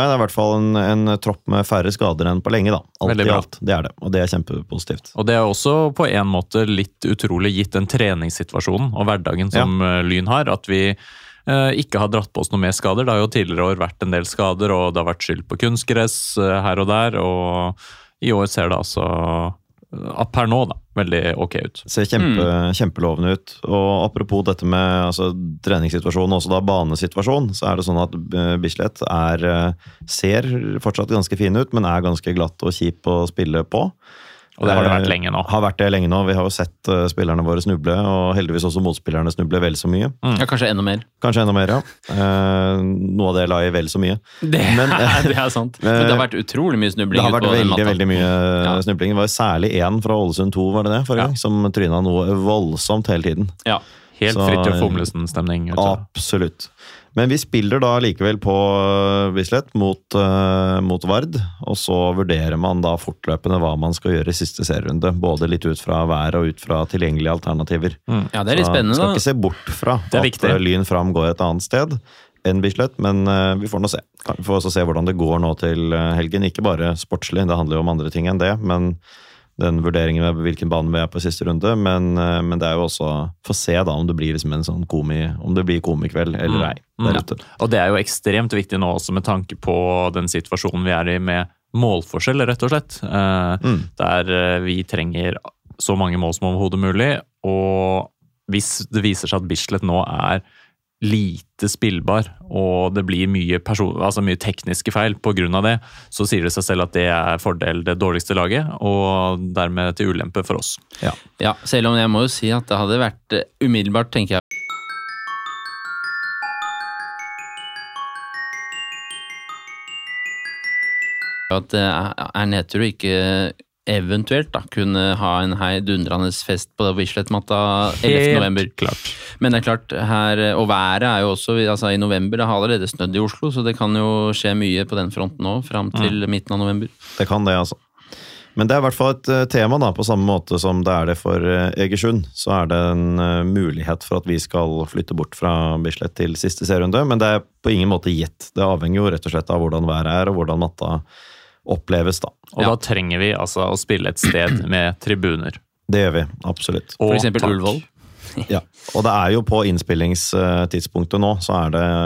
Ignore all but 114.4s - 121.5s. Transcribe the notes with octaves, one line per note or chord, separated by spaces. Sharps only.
C#7
E6
G6
A6
C#6
D#6
G6
F6
A6
F#6
G#5
D#6
G6
G#6
C#7
D#7
F#7
G#6
C#6
G6
A#6
C7
F7
D#7
G7
C7
D#6
C#7
F7
B6
D#7
G#6
B6
B6
E7
F#6